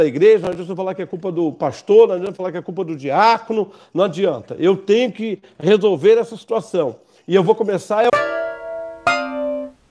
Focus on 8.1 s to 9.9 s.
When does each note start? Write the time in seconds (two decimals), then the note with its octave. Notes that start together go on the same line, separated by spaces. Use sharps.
8.13 E4 A#4 C#5 D5
9.07 C4 D5 F5 A5 D#6